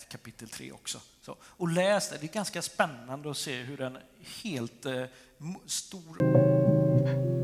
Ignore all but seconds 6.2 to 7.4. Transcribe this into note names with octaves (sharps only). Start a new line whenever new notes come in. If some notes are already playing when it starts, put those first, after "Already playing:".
Already playing: C3 D#3 F#3 C5
C3 C#5
D#3 F#3
C3
F3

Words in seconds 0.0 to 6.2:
kapitel 3 också. Så, och läs det. Det är ganska spännande att se hur en helt eh, stor